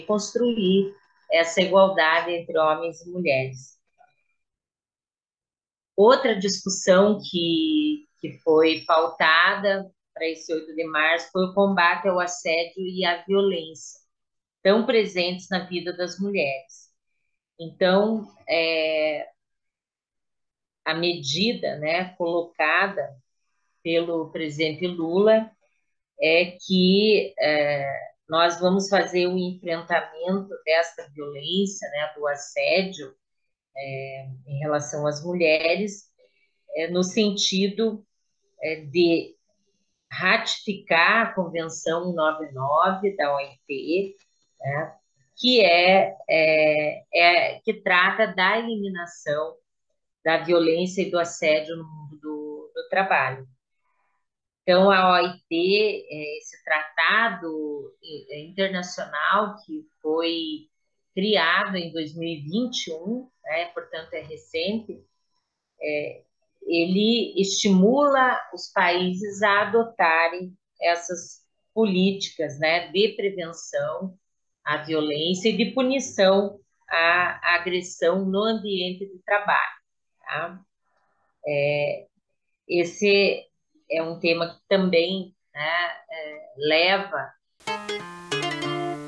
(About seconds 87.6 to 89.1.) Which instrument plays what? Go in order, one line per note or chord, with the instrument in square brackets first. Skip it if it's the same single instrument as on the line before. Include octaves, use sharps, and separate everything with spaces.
[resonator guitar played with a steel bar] G#3 [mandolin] A4
[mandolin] G#4
[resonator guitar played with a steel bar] F3
[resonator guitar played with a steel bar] D3 [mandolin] G#4
[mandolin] F4
E4
[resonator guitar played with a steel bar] D3 [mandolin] F4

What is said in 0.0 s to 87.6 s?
construir essa igualdade entre homens e mulheres. Outra discussão que, que foi pautada para esse 8 de março foi o combate ao assédio e à violência, tão presentes na vida das mulheres. Então, é, a medida né, colocada pelo presidente Lula é que é, nós vamos fazer o enfrentamento dessa violência, né, do assédio é, em relação às mulheres, é, no sentido é, de ratificar a Convenção 99 da OIT, né, que é, é, é, que trata da eliminação da violência e do assédio no mundo do, do trabalho. Então, a OIT, é, esse tratado internacional que foi criado em 2021, né, portanto é recente, é, ele estimula os países a adotarem essas políticas né, de prevenção à violência e de punição à agressão no ambiente de trabalho. Tá? É, esse é um tema que também né, é, leva